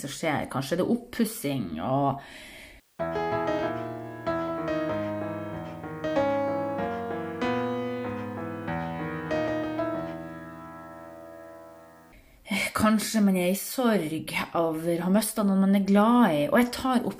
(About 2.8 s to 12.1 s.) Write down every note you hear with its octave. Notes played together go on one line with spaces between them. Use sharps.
E2 E4
G#4
B2 E4
D#4
D#4
A#2 E4
E2 E4
E4
D#3
D#4
G#2 D#4
E3
E2
D#3
D#4
G#2 C#4
E3
F#2 A#3
E3
A#2 B3
G#2
E3
E2
D#3
A#2 D#4
D#4
D#4
E4
E2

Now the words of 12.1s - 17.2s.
Kanskje man er i sorg over å ha mista noen man er glad i. Og jeg tar opp